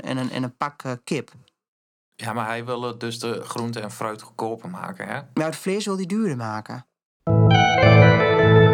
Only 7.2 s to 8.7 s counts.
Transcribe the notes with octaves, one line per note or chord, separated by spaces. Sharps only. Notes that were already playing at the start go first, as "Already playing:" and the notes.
A2 E3
G5
F#5
C5
A2 E3 D5
B4
A4
A2 E3 A4
A4